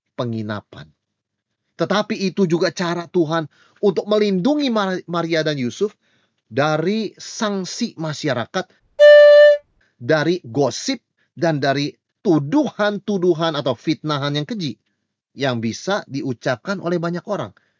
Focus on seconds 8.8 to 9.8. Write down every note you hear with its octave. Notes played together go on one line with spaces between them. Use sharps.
D5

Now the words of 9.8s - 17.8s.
dari gosip, dan dari tuduhan-tuduhan atau fitnahan yang keji yang bisa diucapkan oleh banyak orang.